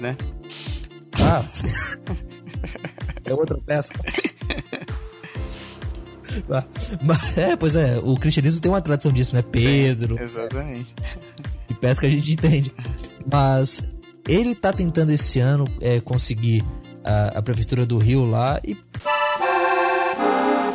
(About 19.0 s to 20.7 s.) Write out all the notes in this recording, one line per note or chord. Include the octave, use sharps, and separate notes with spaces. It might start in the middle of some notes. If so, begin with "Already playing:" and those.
D5 A5 B5 E6
F4 F#4 C5 G5 A5
G3 A#3 C4 D4 G#4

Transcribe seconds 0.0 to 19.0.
né? Ah, é outra pesca. Mas, é, pois é, o cristianismo tem uma tradição disso, né? Pedro. Exatamente. E pesca a gente entende. Mas ele tá tentando esse ano é, conseguir a, a prefeitura do Rio lá e